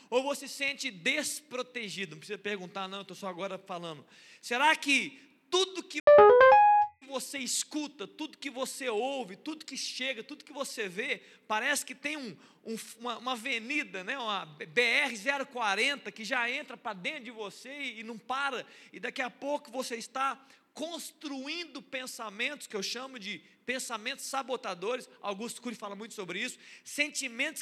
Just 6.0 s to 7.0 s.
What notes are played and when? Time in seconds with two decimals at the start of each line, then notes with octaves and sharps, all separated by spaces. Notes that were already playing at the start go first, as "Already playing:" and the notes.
6.07 D5
6.18 G#4
6.29 B4
6.41 C5
6.52 G#5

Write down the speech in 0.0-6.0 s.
ou você se sente desprotegido? Não precisa perguntar, não, eu estou só agora falando. Será que tudo que